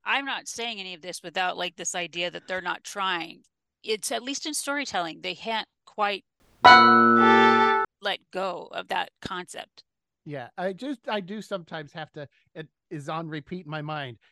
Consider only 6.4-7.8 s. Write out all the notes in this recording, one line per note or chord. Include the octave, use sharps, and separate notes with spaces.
A#2 F#5 B5 E6 F#6
G4 A4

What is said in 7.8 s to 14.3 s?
let go of that concept. Yeah, I just I do sometimes have to it is on repeat in my mind.